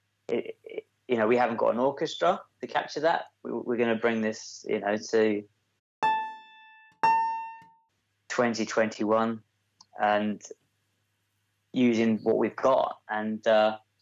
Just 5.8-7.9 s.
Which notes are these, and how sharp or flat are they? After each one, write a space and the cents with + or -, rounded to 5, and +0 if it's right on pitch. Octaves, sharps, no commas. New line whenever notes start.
A5 -5
A5 +45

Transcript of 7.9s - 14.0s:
2021 and using what we've got. And uh,